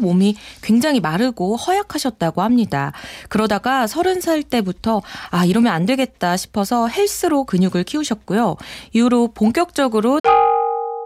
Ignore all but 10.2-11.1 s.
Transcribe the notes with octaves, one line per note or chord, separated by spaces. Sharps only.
A#4 G5 G#5 D#6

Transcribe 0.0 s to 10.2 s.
몸이 굉장히 마르고 허약하셨다고 합니다. 그러다가 30살 때부터 아, 이러면 안 되겠다 싶어서 헬스로 근육을 키우셨고요. 이후로 본격적으로